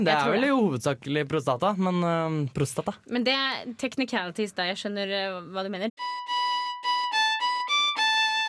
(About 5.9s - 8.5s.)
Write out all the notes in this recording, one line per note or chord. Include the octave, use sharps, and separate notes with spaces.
B5
B5
B5
A5
B5
D6
A5